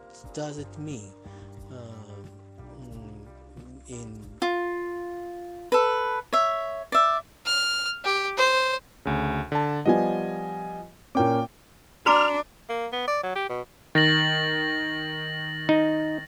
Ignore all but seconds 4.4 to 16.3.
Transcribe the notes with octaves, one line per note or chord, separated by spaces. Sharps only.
F4
A4 B4
C#5 E5
D5 E5
F6
G4
C5
D2 C#3
D3 A5
F3 G3 B3 D#5 G#5
A#2 A#3 C#4 G5 D6
D4 F#4 A#5 D6 F6
A#3
B3
D5
F#3
G4
B2
D#3 A6 A#6 F#7
D#4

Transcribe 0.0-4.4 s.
does it mean? in